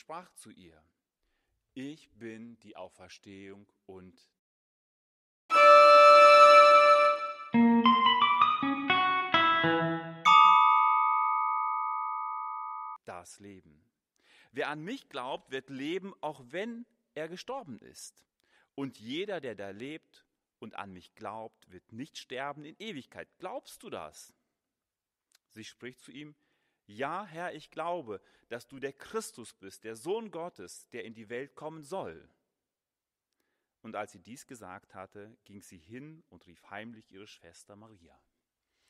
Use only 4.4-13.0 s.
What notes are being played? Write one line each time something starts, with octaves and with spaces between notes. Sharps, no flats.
D5 E6
A#3
C6
B5
D6
D#6
C#4
F#4
E4
E3
A5 B5 D6 D#6 C#7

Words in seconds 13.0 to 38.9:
das Leben. Wer an mich glaubt, wird leben, auch wenn er gestorben ist. Und jeder, der da lebt und an mich glaubt, wird nicht sterben in Ewigkeit. Glaubst du das? Sie spricht zu ihm, ja, Herr, ich glaube, dass du der Christus bist, der Sohn Gottes, der in die Welt kommen soll. Und als sie dies gesagt hatte, ging sie hin und rief heimlich ihre Schwester Maria.